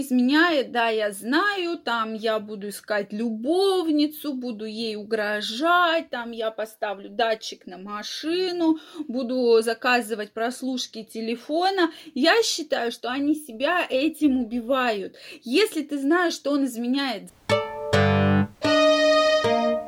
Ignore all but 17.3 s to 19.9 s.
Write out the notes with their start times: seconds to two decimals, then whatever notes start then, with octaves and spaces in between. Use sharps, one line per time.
17.49 A4 D5
17.93 G2 D3
18.64 D4 D#5
19.44 A#3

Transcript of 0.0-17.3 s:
изменяет, да, я знаю, там я буду искать любовницу, буду ей угрожать, там я поставлю датчик на машину, буду заказывать прослушки телефона. Я считаю, что они себя этим убивают. Если ты знаешь, что он изменяет,